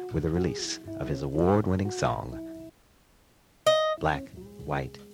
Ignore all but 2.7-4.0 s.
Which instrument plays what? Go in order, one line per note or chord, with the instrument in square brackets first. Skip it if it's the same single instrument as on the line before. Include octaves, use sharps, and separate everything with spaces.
[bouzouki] D#5